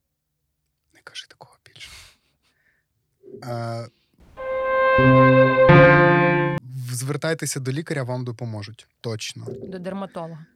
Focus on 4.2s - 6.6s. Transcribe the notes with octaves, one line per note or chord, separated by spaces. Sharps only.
C5
C3
D3 F3 C#4